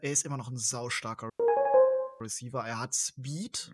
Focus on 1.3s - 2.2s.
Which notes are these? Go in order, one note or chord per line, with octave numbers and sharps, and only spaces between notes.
A#4
G#5
C#5
G#5
C5